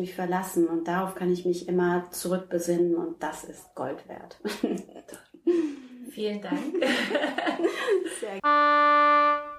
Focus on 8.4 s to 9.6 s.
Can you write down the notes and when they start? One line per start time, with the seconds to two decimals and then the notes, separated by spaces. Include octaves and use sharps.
8.45 D4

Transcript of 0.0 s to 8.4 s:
mich verlassen und darauf kann ich mich immer zurückbesinnen und das ist Gold wert. Vielen Dank. Sehr